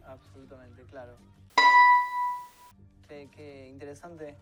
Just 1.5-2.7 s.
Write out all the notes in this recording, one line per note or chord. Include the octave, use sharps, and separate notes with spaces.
B5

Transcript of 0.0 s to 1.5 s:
Absolutamente, claro.